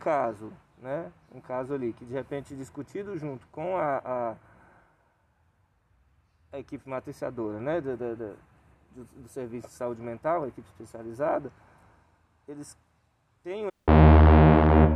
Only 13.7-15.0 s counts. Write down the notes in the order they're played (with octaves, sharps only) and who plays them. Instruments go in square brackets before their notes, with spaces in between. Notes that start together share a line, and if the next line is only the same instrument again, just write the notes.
[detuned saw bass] D#2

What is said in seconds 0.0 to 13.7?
caso, né, um caso ali que de repente discutido junto com a, a a equipe matriciadora né, do, do, Serviço de Saúde Mental, a equipe especializada, eles tenham